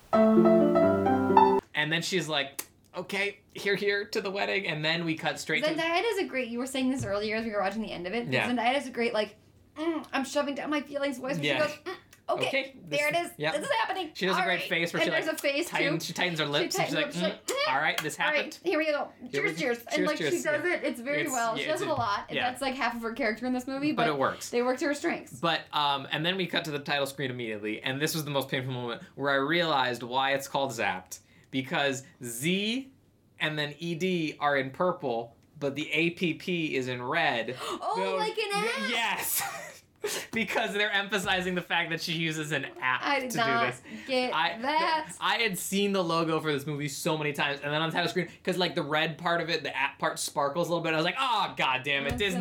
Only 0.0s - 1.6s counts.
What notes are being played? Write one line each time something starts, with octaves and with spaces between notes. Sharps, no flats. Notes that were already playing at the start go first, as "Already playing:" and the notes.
A3 E5
F3
E5
D4
E5
G2
C4 G5
G3
A5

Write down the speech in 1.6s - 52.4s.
And then she's like, okay, here, here to the wedding, and then we cut straight to Zendaya does a great. You were saying this earlier as we were watching the end of it. Yeah. Zendaya does a great like. Mm, I'm shoving down my feelings voice. Yeah. She goes. Mm, okay, Okay, there it is. yep. This is happening. She does a great right. face where and she like there's a face tightens, too. she tightens her lips and she's like, tightens her "Mm, all right, this All happened. right, here we go. We Cheers, cheers. And like cheers. she does it, it's very It's- well. yeah, she does it a lot, and yeah. that's like half of her character in this movie. But But, it works. They work to her strengths. But um, and then we cut to the title screen immediately, and this was the most painful moment where I realized why it's called Zapped because Z and then ED are in purple, but the APP is in red. Oh, So- like an app? Yes. because they're emphasizing the fact that she uses an app I did to not do this. get I that. I had seen the logo for this movie so many times, and then on the title screen, because like the red part of it, the app part sparkles a little bit. I was like, oh god damn it, Listen.